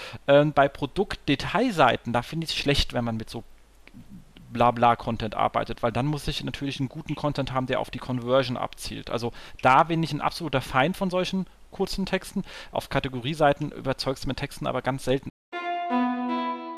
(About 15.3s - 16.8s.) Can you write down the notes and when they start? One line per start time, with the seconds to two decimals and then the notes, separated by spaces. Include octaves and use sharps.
15.53 F4
15.90 B3
16.29 E4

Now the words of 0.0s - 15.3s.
Ähm, bei Produktdetailseiten, da finde ich es schlecht, wenn man mit so Blabla-Content arbeitet, weil dann muss ich natürlich einen guten Content haben, der auf die Conversion abzielt. Also da bin ich ein absoluter Feind von solchen kurzen Texten. Auf Kategorieseiten überzeugst du mit Texten aber ganz selten.